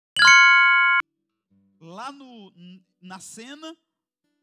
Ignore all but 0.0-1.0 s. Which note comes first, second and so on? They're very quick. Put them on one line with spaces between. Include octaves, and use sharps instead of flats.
F#7 G#6 F6 C6 C#7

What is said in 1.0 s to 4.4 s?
lá no, na cena